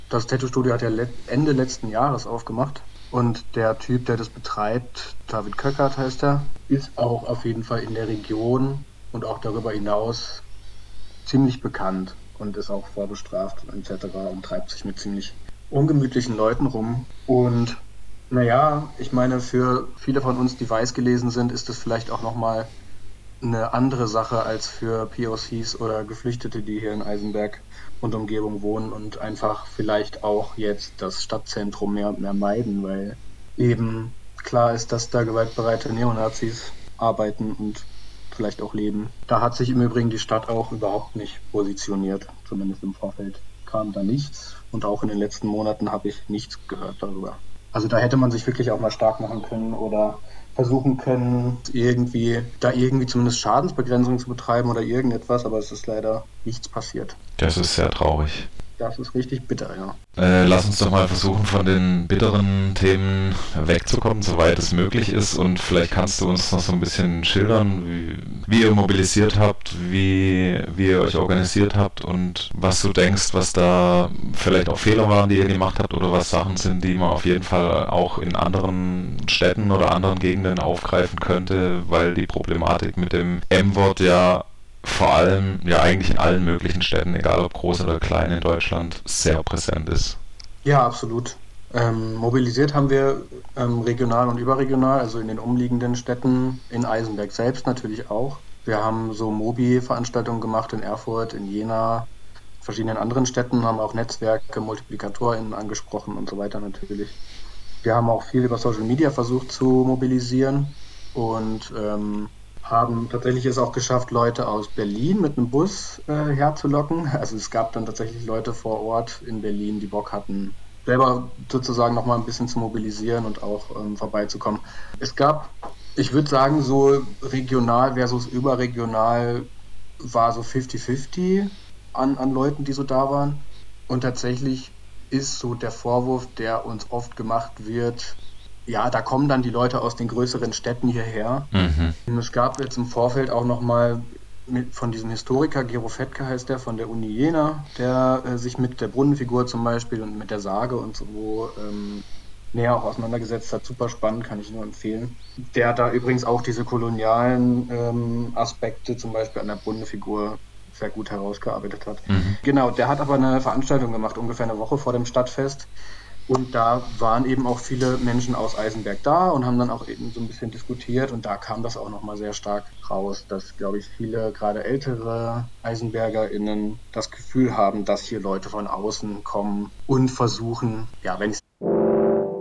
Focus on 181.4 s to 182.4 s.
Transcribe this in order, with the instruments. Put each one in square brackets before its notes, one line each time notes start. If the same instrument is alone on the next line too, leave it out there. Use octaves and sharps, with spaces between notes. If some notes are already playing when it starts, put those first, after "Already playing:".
[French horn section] G2 D3 E3 F3 G3 A3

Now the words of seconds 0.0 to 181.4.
Das Tattoo-Studio hat ja Ende letzten Jahres aufgemacht. Und der Typ, der das betreibt, David Köckert heißt er, ist auch auf jeden Fall in der Region und auch darüber hinaus ziemlich bekannt und ist auch vorbestraft etc. und treibt sich mit ziemlich ungemütlichen Leuten rum. Und naja, ich meine, für viele von uns, die weiß gelesen sind, ist das vielleicht auch nochmal eine andere Sache als für POCs oder Geflüchtete, die hier in Eisenberg und Umgebung wohnen und einfach vielleicht auch jetzt das Stadtzentrum mehr und mehr meiden, weil eben klar ist, dass da gewaltbereite Neonazis arbeiten und vielleicht auch leben. Da hat sich im Übrigen die Stadt auch überhaupt nicht positioniert, zumindest im Vorfeld kam da nichts und auch in den letzten Monaten habe ich nichts gehört darüber. Also da hätte man sich wirklich auch mal stark machen können oder versuchen können, irgendwie da irgendwie zumindest Schadensbegrenzung zu betreiben oder irgendetwas, aber es ist leider nichts passiert. Das ist sehr traurig. Das ist richtig bitter, ja. Äh, lass uns doch mal versuchen, von den bitteren Themen wegzukommen, soweit es möglich ist. Und vielleicht kannst du uns noch so ein bisschen schildern, wie, wie ihr mobilisiert habt, wie, wie ihr euch organisiert habt und was du denkst, was da vielleicht auch Fehler waren, die ihr gemacht habt oder was Sachen sind, die man auf jeden Fall auch in anderen Städten oder anderen Gegenden aufgreifen könnte, weil die Problematik mit dem M-Wort ja vor allem ja eigentlich in allen möglichen Städten, egal ob groß oder klein in Deutschland, sehr präsent ist. Ja, absolut. Ähm, mobilisiert haben wir ähm, regional und überregional, also in den umliegenden Städten, in Eisenberg selbst natürlich auch. Wir haben so Mobi-Veranstaltungen gemacht in Erfurt, in Jena, verschiedenen anderen Städten, haben auch Netzwerke, MultiplikatorInnen angesprochen und so weiter natürlich. Wir haben auch viel über Social Media versucht zu mobilisieren und ähm, haben tatsächlich es auch geschafft, Leute aus Berlin mit einem Bus äh, herzulocken. Also es gab dann tatsächlich Leute vor Ort in Berlin, die Bock hatten, selber sozusagen nochmal ein bisschen zu mobilisieren und auch ähm, vorbeizukommen. Es gab, ich würde sagen, so regional versus überregional war so 50-50 an, an Leuten, die so da waren. Und tatsächlich ist so der Vorwurf, der uns oft gemacht wird, ja, da kommen dann die Leute aus den größeren Städten hierher. Mhm. Es gab jetzt im Vorfeld auch nochmal von diesem Historiker, Gero Fettke heißt der, von der Uni Jena, der äh, sich mit der Brunnenfigur zum Beispiel und mit der Sage und so ähm, näher auch auseinandergesetzt hat. Super spannend, kann ich nur empfehlen. Der da übrigens auch diese kolonialen ähm, Aspekte zum Beispiel an der Brunnenfigur sehr gut herausgearbeitet hat. Mhm. Genau, der hat aber eine Veranstaltung gemacht, ungefähr eine Woche vor dem Stadtfest. Und da waren eben auch viele Menschen aus Eisenberg da und haben dann auch eben so ein bisschen diskutiert. Und da kam das auch nochmal sehr stark raus, dass, glaube ich, viele, gerade ältere EisenbergerInnen, das Gefühl haben, dass hier Leute von außen kommen und versuchen, ja, wenn ich